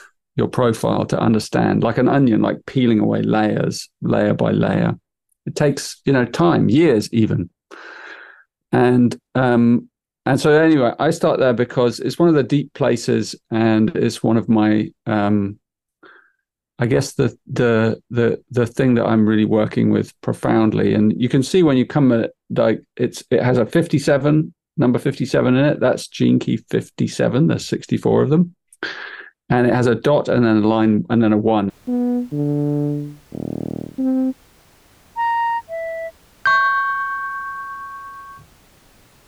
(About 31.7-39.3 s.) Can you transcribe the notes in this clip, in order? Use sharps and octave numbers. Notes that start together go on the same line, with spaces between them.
B3
D3
D#1
C4
A#5
E5
C#6 G6